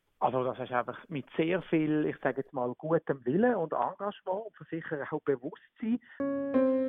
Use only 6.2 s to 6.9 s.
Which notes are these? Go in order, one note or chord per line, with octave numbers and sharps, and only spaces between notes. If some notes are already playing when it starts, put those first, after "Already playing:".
Already playing: C#4
C4